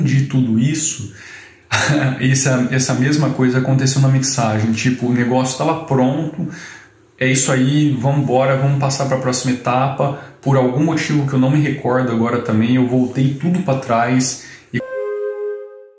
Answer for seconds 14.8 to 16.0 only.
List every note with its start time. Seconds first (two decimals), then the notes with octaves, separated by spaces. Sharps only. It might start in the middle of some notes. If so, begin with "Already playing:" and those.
Already playing: C5
14.92 G#4
15.13 C5
15.33 G#4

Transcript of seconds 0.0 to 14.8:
de tudo isso, essa, essa mesma coisa aconteceu na mixagem. Tipo, o negócio estava pronto, é isso aí, vamos embora, vamos passar para a próxima etapa. Por algum motivo que eu não me recordo agora também, eu voltei tudo para trás e